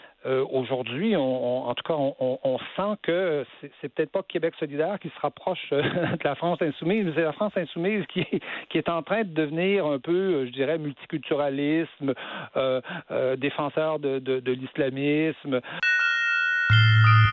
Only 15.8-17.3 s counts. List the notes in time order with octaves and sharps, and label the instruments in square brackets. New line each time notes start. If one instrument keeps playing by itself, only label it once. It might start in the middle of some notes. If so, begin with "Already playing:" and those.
[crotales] F#6 A#6 E7
F6 E7
[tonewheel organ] A2 [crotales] F6 C7 G7
[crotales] D#6 D7